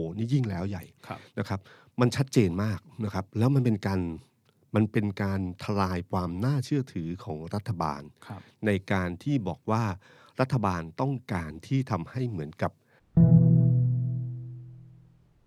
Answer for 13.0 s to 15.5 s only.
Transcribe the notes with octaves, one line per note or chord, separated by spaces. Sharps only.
B2 E3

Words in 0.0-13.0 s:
นี่ยิ่งแล้วใหญ่ครับนะครับมันชัดเจนมากนะครับแล้วมันเป็นการมันเป็นการทลายความน่าเชื่อถือของรัฐบาลครับในการที่บอกว่ารัฐบาลต้องการที่ทำให้เหมือนกับ